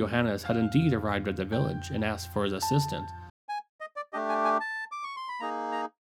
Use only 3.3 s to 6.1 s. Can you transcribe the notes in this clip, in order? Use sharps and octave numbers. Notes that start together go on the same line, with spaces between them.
G#5
D#5
D5
A3 D4 G4 D#5
G#5
G#5
A5
D6
C#6
C6
B5
A#3 D#4 G#4 A#5
A#5